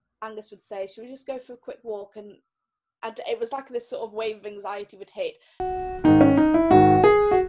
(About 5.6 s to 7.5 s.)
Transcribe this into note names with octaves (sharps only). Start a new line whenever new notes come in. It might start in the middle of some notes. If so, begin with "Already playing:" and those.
Already playing: F#4
G#2 D#3 D#4
C#4
D#4
E4
G#2 D#3 F#4
G#4
F#4